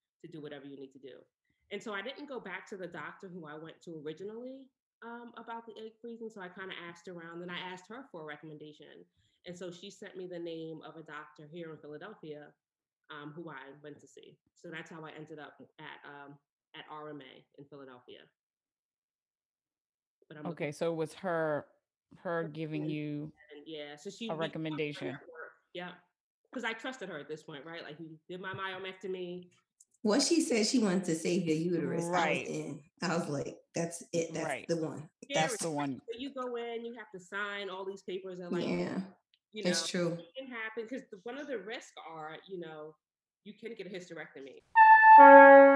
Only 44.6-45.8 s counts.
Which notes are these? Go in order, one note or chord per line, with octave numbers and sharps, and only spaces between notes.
A5
C#4